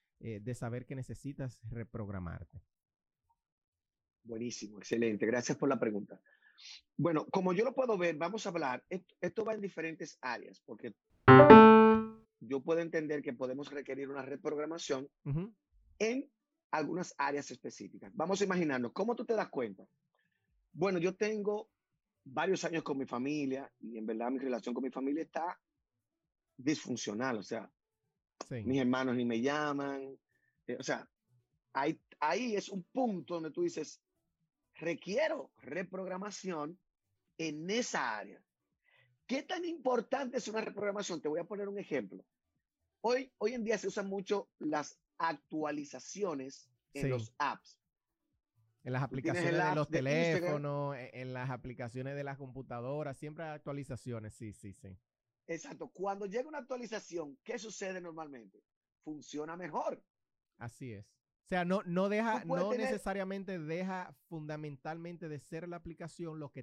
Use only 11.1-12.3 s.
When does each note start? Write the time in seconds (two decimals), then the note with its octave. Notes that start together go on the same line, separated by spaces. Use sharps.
11.28 C3
11.39 D4
11.50 A3